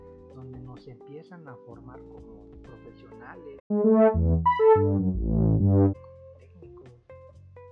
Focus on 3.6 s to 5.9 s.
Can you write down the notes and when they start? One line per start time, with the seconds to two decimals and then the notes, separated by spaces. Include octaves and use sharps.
3.70 G#3
3.84 A3
4.14 E2
4.46 B5
4.59 A4
4.75 G2
4.99 F#2
5.14 A1
5.60 G2